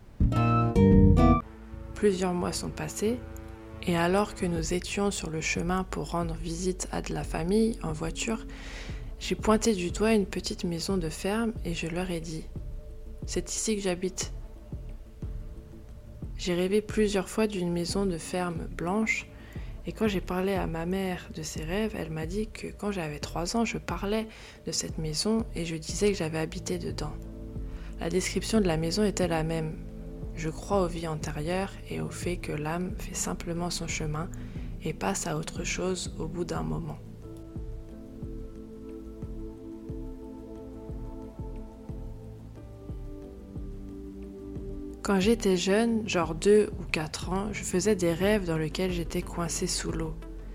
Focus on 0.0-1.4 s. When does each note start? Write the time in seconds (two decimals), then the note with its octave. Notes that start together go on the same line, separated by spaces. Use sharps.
0.20 A#1 C#4
0.32 A#2 D#4 E6
0.76 D2 G2 A#4
0.91 F#1 E2
1.17 A#3 B3 E4 D6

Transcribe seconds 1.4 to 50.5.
Plusieurs mois sont passés et alors que nous étions sur le chemin pour rendre visite à de la famille en voiture, j'ai pointé du doigt une petite maison de ferme et je leur ai dit C'est ici que j'habite. J'ai rêvé plusieurs fois d'une maison de ferme blanche et quand j'ai parlé à ma mère de ses rêves, elle m'a dit que quand j'avais 3 ans, je parlais de cette maison et je disais que j'avais habité dedans. La description de la maison était la même, je crois aux vies antérieures et au fait que l'âme fait simplement son chemin et passe à autre chose au bout d'un moment. Quand j'étais jeune, genre 2 ou 4 ans, je faisais des rêves dans lesquels j'étais coincé sous l'eau.